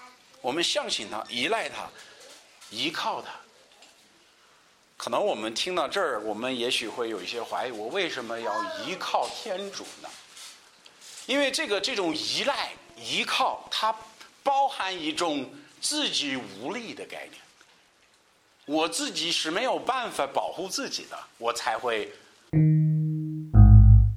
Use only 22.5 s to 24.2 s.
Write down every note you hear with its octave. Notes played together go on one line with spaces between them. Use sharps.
D#3
A1 G#2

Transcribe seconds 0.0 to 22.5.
我们相信他，依赖他，依靠他。可能我们听到这儿，我们也许会有一些怀疑：我为什么要依靠天主呢？因为这个这种依赖、依靠，它包含一种自己无力的概念。我自己是没有办法保护自己的，我才会